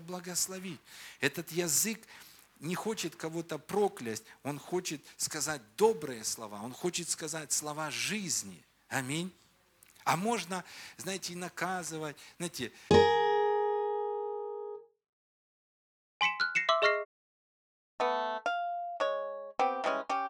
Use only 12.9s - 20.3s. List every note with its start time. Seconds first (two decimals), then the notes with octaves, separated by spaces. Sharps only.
12.91 G#4 A#4
16.21 G#5 C6 B6 C#7 E7
16.40 F6 F#6
16.55 A#6 C7 C#7 E7
16.69 E5 C6 D6 E6
16.82 G#4 D#5 C#6 F6 A#6 C7
18.00 A3 B3
18.46 F5
19.00 G#3 C#5
19.59 B3 C4 G4
19.84 E3 G3 G#3 C#4
20.09 C#4 G4